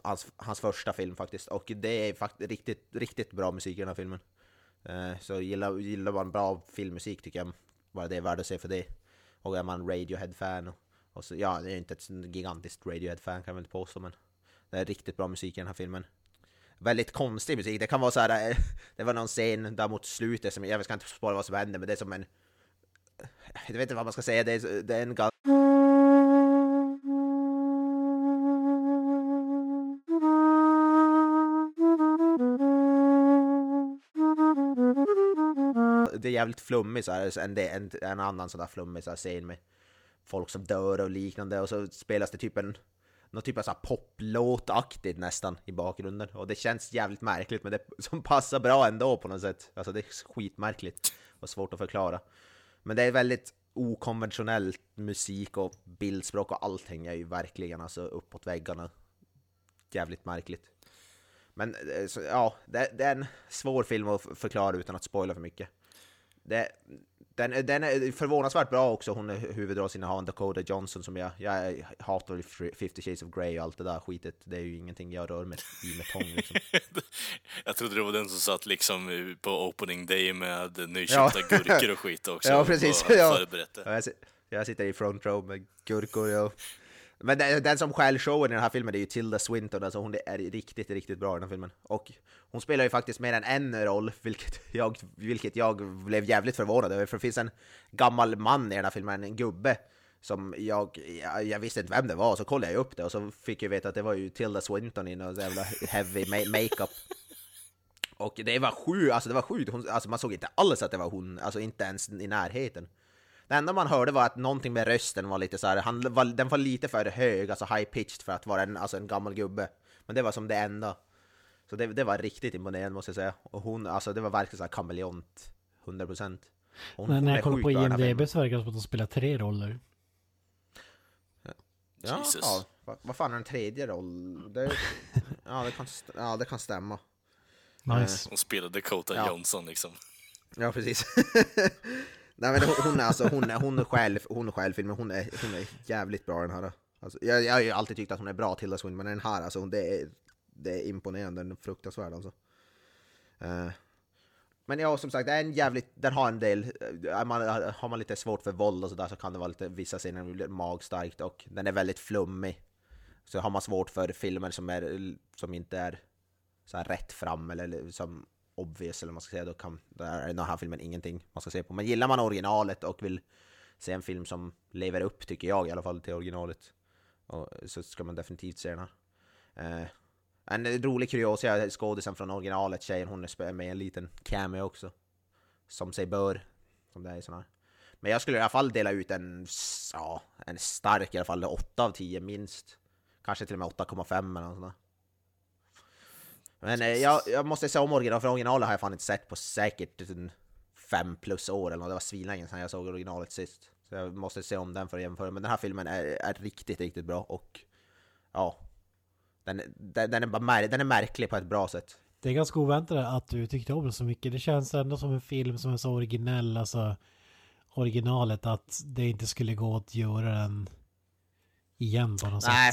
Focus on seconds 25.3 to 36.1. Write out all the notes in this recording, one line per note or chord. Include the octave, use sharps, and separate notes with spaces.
C#4
C#4
E4
D#4
E4
D#4
E4
B3
C#4
D#4
D#4
C#4
B3
C#4
G#4
G4
D#4
C#4
A#3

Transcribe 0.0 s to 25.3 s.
Hans, hans första film faktiskt. Och det är faktiskt riktigt, riktigt bra musik i den här filmen. Eh, så gillar, gillar man bra filmmusik tycker jag bara det är värt att se för det. Och är man Radiohead-fan och, och så, ja, det är inte ett gigantiskt Radiohead-fan kan man inte påstå men det är riktigt bra musik i den här filmen. Väldigt konstig musik, det kan vara så här, eh, det var någon scen där mot slutet som, jag ska inte spara vad som händer, men det är som en... Jag vet inte vad man ska säga, det är, det är, en,